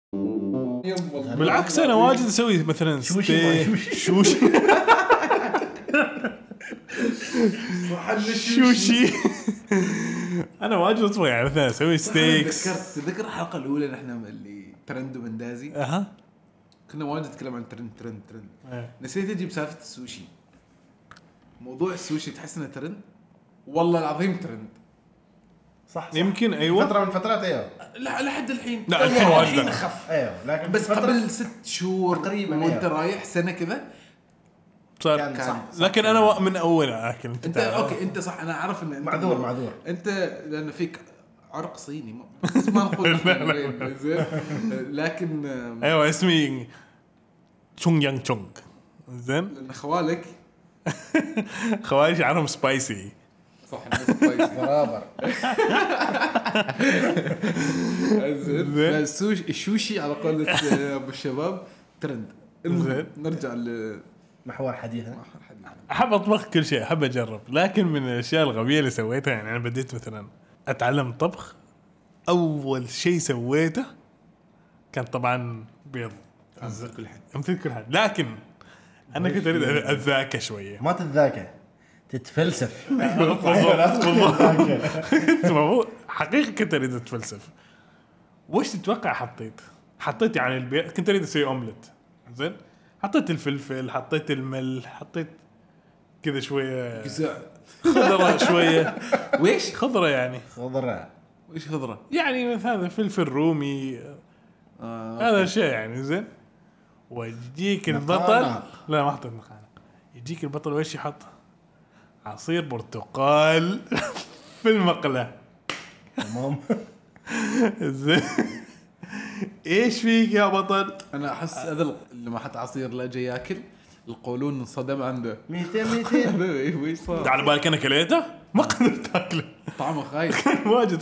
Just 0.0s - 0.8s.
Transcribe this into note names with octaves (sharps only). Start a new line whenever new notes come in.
G2
A2
G2
C3
B2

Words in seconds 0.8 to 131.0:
يم. والله بالعكس أنا واجد أسوي مثلا سوشي ما ستيك شوشي. شوشي. أنا واجد أطبخ يعني مثلا أسوي steaks تذكرت تذكر الحلقة الأولى نحن اللي ترند ومندازي أها. كنا واجد نتكلم عن trend trend trend. إيه. نسيت أجيب سالفة السوشي. موضوع السوشي تحس إنه ترند؟ والله العظيم ترند. صح صح. يمكن أيوه. فترة من الفترات أيوه. لا لحد الحين. لا، الحين واجد الحين لا. خف. أيوه لكن بس قبل ست شهور تقريباً، وأنت أيوة. رايح سنة كذا صار كان صح, صح. لكن أنا و- من اول اكل أنت أنت. أوكي أنت صح. أنا أعرف إن أنت معذور معذور. أنت لأن فيك عرق صيني. ما- بس ما نقول زين. لكن أيوه اسمي تشونغ يانغ تشونغ زين؟ لأن خوالك. خوارج عنهم سبايسي صح الناس كويس برابر. الشوشي على قولة آه، أبو الشباب ترند. المهم زين. نرجع ل محور حديثنا. أحب أطبخ كل شيء أحب أجرب. لكن من الأشياء الغبية اللي سويتها يعني أنا بديت مثلا أتعلم طبخ. أول شيء سويته كان طبعا بيض. مثل كل حد. مثل كل حد. لكن أنا كنت أريد اتذاكى شوية. ما تتذاكى تتفلسف. حقيقي كنت أريد أتفلسف. وش تتوقع حطيت؟ حطيت يعني البيض كنت أريد أسوي أومليت. زين؟ حطيت الفلفل حطيت الملح حطيت كذا شوية خضرة شوية. ويش؟ خضرة يعني. خضرة. ويش خضرة؟ يعني مثل هذا فلفل رومي آه هذا شيء يعني زين؟ ويجيك. البطل لا ما حطيت نقانق يجيك البطل وش يحط؟ عصير برتقال في المقلة. تمام. زين. إيش فيك يا بطل؟ أنا أحس هذا ال- لما حط عصير لا جاي ياكل القولون انصدم عنده. 200 200 إيه، ويش صار؟ على بالك أنا كليته؟ ما قدرت أكله. طعمه خايس. كان واجد